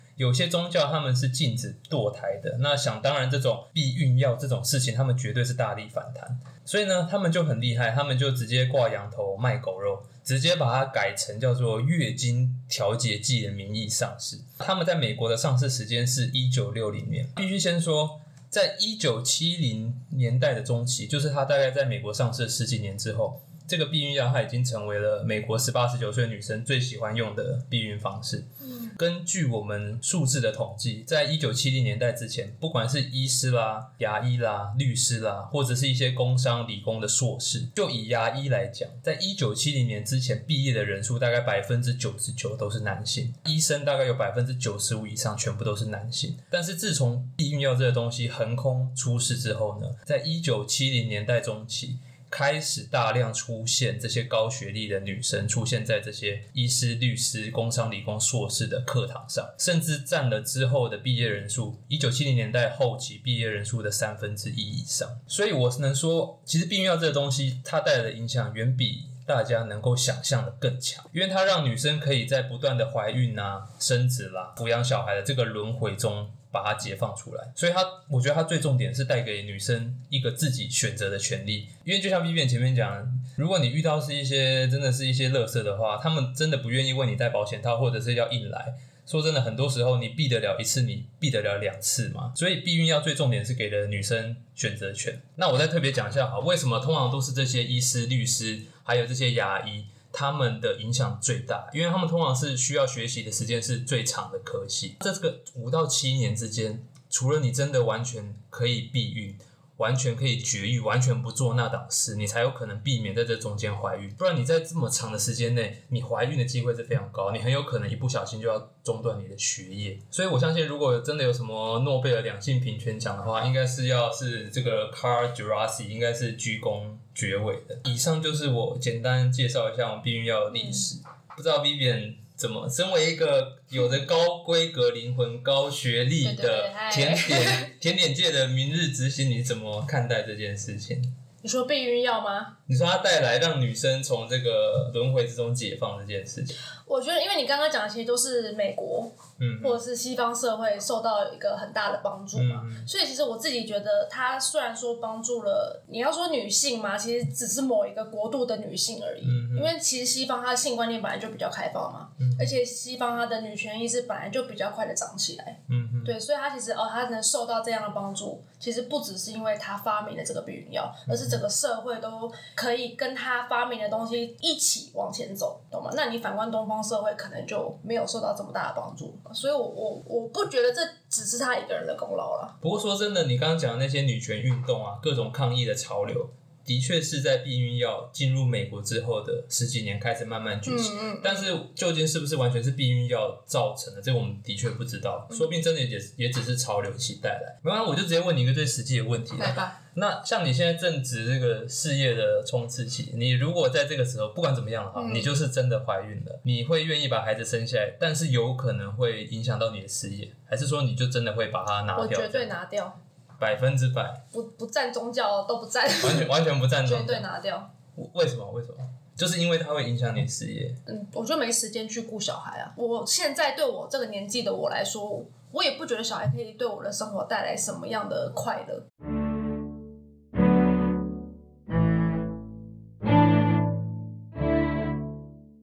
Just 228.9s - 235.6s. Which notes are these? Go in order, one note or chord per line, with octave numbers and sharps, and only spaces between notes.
D2 D3 A3
D2 D3 F#3 B3
A1 A2 E3
A1 A2 E3 D4
D2 D3 A3 E4